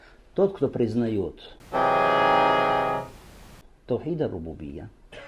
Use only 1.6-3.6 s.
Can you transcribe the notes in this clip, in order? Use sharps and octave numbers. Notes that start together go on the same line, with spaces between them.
C3 D#3 E3 F#3 D#4 G#4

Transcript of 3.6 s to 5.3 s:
таухид аль-рубубия,